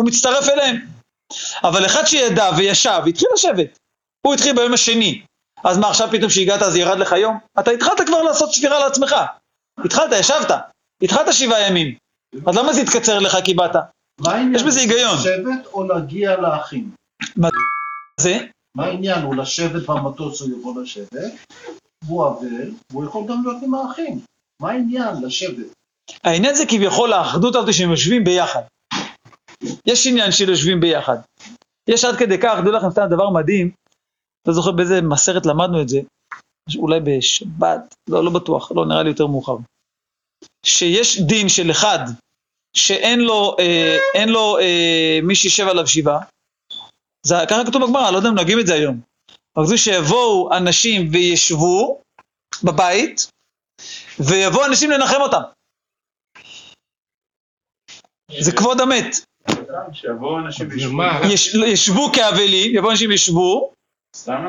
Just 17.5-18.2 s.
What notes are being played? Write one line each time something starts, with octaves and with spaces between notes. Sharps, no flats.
D6 E6 G#6 C#7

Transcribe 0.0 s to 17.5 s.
מצטרף אליהם. אבל אחד שידע וישב, התחיל לשבת. הוא התחיל ביום השני. אז מה, עכשיו פתאום שהגעת אז ירד לך יום? אתה התחלת כבר לעשות ספירה לעצמך. התחלת, ישבת. התחלת שבעה ימים. אז למה זה התקצר לך כי באת? יש בזה היגיון. לשבת או להגיע לאחים? מה